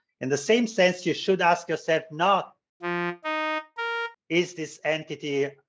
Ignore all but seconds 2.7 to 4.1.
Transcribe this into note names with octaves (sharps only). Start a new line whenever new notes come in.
F3
D#4
A#4